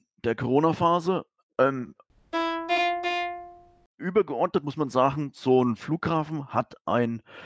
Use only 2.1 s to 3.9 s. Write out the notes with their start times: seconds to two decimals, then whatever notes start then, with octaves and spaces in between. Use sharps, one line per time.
2.34 E4
2.69 F4
3.04 F4